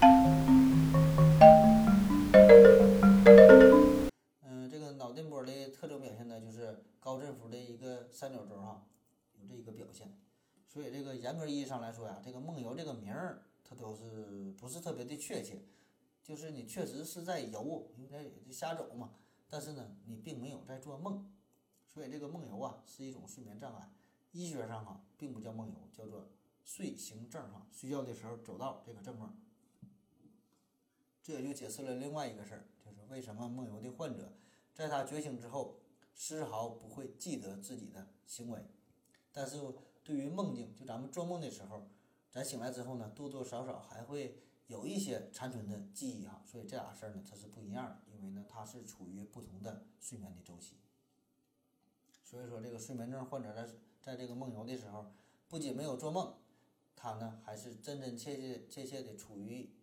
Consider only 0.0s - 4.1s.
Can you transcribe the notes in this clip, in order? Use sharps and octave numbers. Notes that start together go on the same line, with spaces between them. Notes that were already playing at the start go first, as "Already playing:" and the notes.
C4 F5 A5
D#3
C4
D#3
D#3
D#3
A3 D#5 G5
A3
G3
D4
G3 C5 D#5
A#4 D5
G3
A4 C5
G3
G3
G3 A#4 D5
C5 D#5
C4 A4 C5
A4 C5
D4